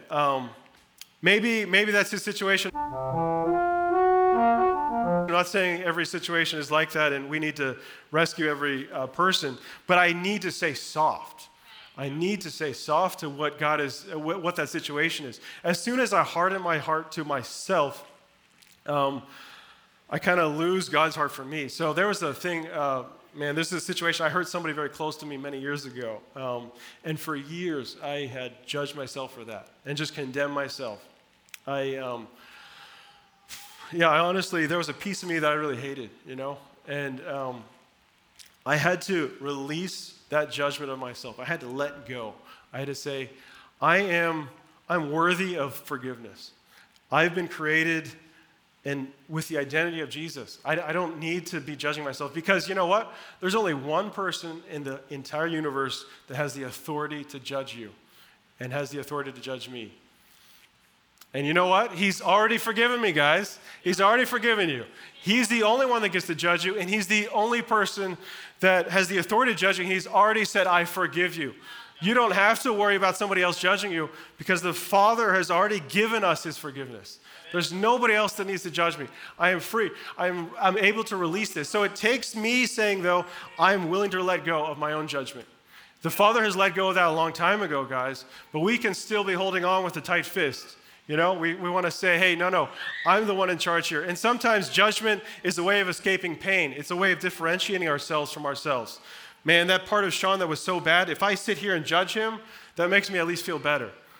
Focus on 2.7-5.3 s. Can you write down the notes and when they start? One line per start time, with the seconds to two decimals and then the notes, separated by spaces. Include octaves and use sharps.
2.74 D4
2.89 C3
3.12 E3
3.45 F4
3.91 F#4
4.34 A#3
4.57 F#4
4.73 D4
4.90 A#3
5.04 F3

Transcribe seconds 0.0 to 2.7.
Um, maybe, maybe that's his situation.